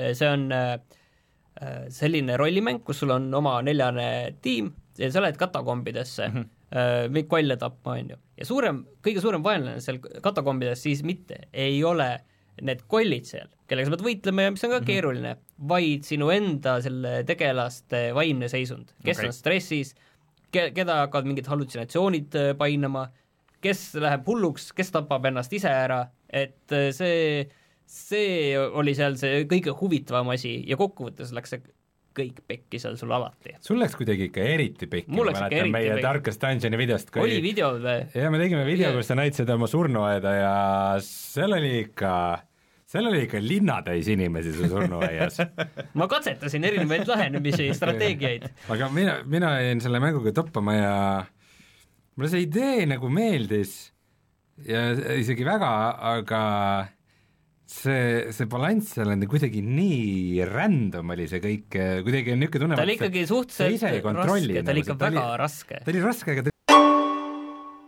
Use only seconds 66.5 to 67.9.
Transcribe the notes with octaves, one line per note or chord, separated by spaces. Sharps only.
D4 G4 B5 C#6